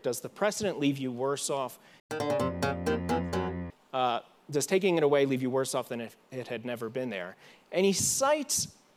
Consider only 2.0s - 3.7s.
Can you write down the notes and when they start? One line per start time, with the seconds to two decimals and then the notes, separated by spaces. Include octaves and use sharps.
2.11 D#3
2.20 D3
2.30 C#3
2.40 F2 C3
2.62 C#3
2.86 D#2 D#3
3.09 E2 E3
3.33 F#2 F#3